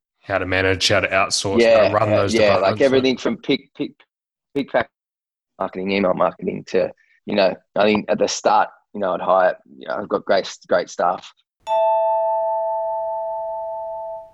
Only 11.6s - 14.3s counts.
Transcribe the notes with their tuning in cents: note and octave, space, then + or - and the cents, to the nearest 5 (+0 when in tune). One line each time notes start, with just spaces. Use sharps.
E5 +0 A5 +0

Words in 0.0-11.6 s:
How to manage, how to outsource, yeah, how to run those. Yeah, like everything from pick, pick, pick, pack marketing, email marketing to you know, I think at the start, you know, I'd hire, you know, I've got great, great staff.